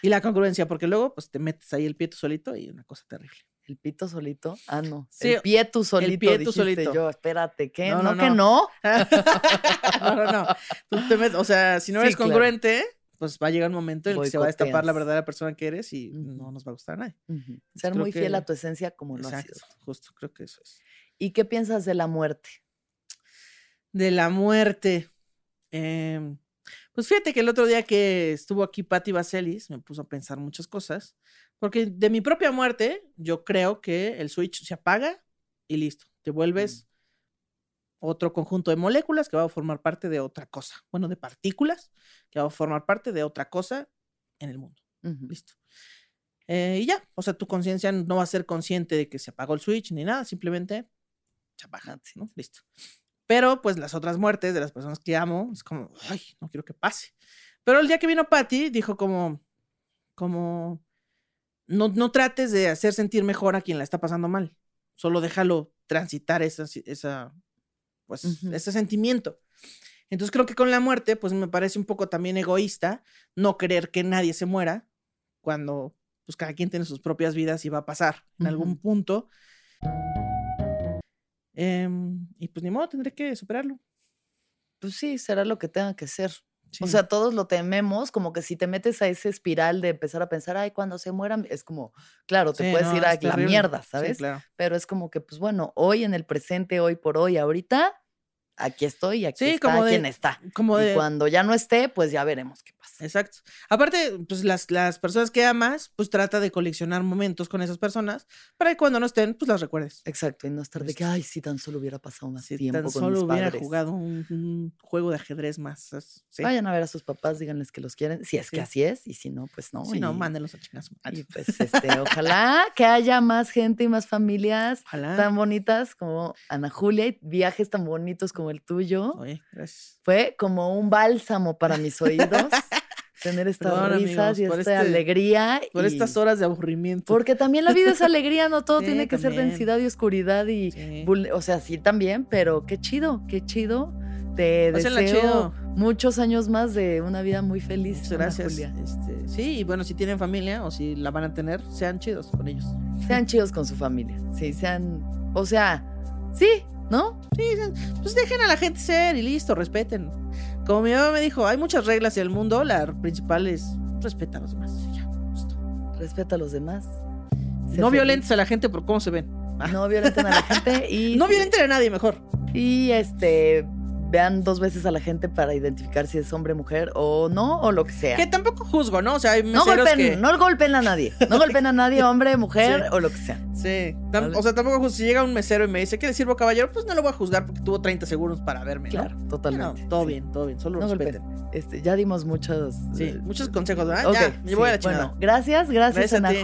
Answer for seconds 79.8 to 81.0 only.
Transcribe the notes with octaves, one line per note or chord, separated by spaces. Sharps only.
D#1 D#3 E3 F#5
B1 G#2 G#3
D#2 C#3 G3 D#5
F2 E3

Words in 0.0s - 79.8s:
Y la congruencia, porque luego pues te metes ahí el pie tú solito y una cosa terrible. El pito solito. Ah, no. Sí, el pie tú solito. pie tú solito. Yo, espérate, ¿qué? No, No, no, que no. no. no, no. Tú te metes- o sea, si no Sí, eres claro. congruente, pues va a llegar un momento en el que se va a destapar la verdadera persona que eres y no nos va a gustar a nadie. Ser muy fiel que- a tu esencia como lo has Exacto, sido. justo, creo que eso es. ¿Y qué piensas de la muerte? De la muerte. em, pues fíjate que el otro día que estuvo aquí Patti Vaselis, me puso a pensar muchas cosas. Porque de mi propia muerte, yo creo que el switch se apaga y listo. Te vuelves otro conjunto de moléculas que va a formar parte de otra cosa. Bueno, de partículas que va a formar parte de otra cosa en el mundo. Listo. Eh, y ya, o sea, tu conciencia no va a ser consciente de que se apagó el switch ni nada, simplemente se apaga, ¿no? Listo. Pero, pues, las otras muertes de las personas que amo, es como, ay, no quiero que pase. Pero el día que vino Patty, dijo como, como, no, no trates de hacer sentir mejor a quien la está pasando mal. Solo déjalo transitar esa, esa, pues, ese sentimiento. Entonces creo que con la muerte, pues me parece un poco también egoísta no querer que nadie se muera cuando pues cada quien tiene sus propias vidas y va a pasar en algún punto.